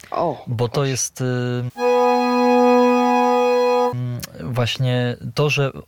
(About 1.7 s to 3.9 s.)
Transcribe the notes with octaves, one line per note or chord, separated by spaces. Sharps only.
B3 G#5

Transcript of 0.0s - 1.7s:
O, bo to jest